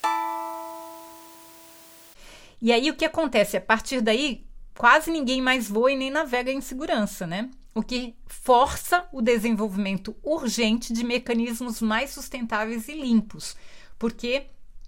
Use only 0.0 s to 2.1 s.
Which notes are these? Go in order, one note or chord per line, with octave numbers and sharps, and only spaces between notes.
E4 A5 D6